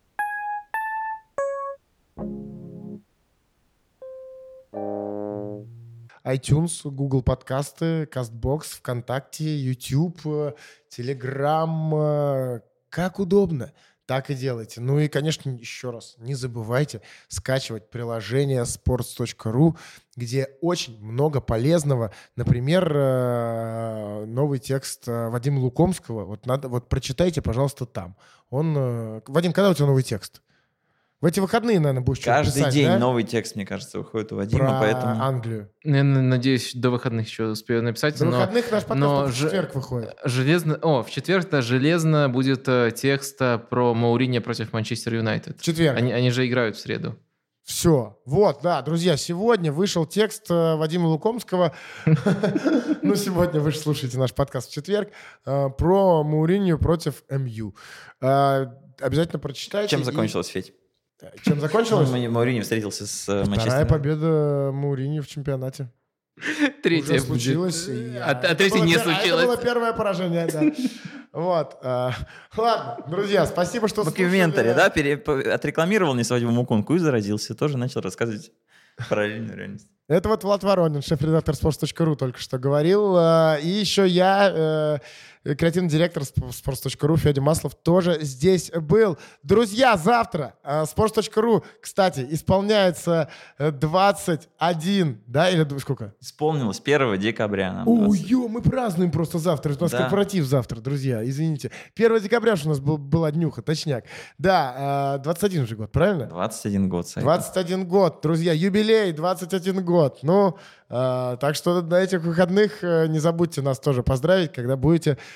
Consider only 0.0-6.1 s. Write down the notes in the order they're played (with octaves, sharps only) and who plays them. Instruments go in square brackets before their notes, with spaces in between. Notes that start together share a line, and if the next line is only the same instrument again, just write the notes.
[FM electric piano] G#5
A5
C#5
[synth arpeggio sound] A1 C#3 F3 G#3
[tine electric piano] C5
[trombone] G#2 [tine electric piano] D5 D#5 G5
[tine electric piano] A#2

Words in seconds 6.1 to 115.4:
iTunes, Google подкасты, CastBox, ВКонтакте, YouTube, э, Telegram, э, как удобно. Так и делайте. Ну и, конечно, еще раз, не забывайте скачивать приложение sports.ru, где очень много полезного. Например, э, новый текст э, Вадима Лукомского. Вот, надо, вот прочитайте, пожалуйста, там. Он... э, Вадим, когда у тебя новый текст? В эти выходные, наверное, будешь что-то Каждый писать, день да? новый текст, мне кажется, выходит у Вадима, Про поэтому... Англию. Я н- надеюсь, до выходных еще успею написать. До но выходных наш подкаст но в четверг выходит. Железно... О, в четверг да, железно будет э, текст э, про Мауриньо против Манчестер Юнайтед. В четверг. Они, они же играют в среду. Все. Вот, да, друзья, сегодня вышел текст э, Вадима Лукомского. Ну, сегодня вы же слушаете наш подкаст в четверг про Мауринью против МЮ. Обязательно прочитайте. Чем закончилось, Федь? Чем закончилось? Ну, Мауриньо встретился с э, Вторая Манчестером. победа Мауриньо в чемпионате. Третья Уже случилось. и, А, третья не пер- а Это случилось. было первое поражение, да. Вот. э, Ладно, друзья, спасибо, что В комментарии, да, отрекламировал не свадьбу Мукунку и заразился. Тоже начал рассказывать параллельную реальность. Это вот Влад Воронин, шеф-редактор sports.ru только что говорил. Э, И еще я, э, креативный директор sports.ru Федя Маслов, тоже здесь был. Друзья, завтра э, sports.ru, кстати, исполняется э, 21, да, или сколько? Исполнилось 1 декабря нам. О, 20. ё, мы празднуем просто завтра. У нас Да. корпоратив завтра, друзья, извините. 1 декабря же у нас был, была днюха, точняк. Да, э, 21 уже год, правильно? 21 год. сайт. 21 год, друзья, юбилей, 21 год. Ну, э, так что на этих выходных э, не забудьте нас тоже поздравить, когда будете